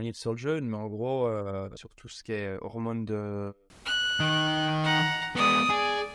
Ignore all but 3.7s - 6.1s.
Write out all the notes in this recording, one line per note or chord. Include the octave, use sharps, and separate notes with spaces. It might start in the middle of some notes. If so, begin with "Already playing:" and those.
F#6
D#3 D#4
F#5 A#5
G#3 B3 D5 D#6
G#4 D5